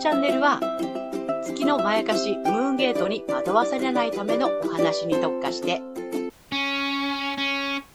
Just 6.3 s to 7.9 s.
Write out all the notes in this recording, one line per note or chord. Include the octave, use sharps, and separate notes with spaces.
C#4
C#4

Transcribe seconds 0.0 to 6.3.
チャンネルは、月のまやかしムーンゲートに惑わされないためのお話に特化して、